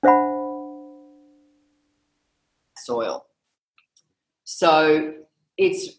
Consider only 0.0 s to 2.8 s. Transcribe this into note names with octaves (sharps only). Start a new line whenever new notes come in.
D4 C5 E5 F#5 B5